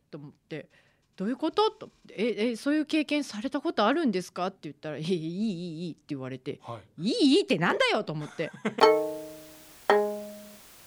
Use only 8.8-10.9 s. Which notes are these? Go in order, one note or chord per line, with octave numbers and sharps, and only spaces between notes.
D#3 A4
G#3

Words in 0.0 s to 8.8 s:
と思ってどういうこと？とええそういう経験されたことあるんですか?」って言ったら「えいいいいいい」って言われて「はい、いいいいってなんだよ!」と思って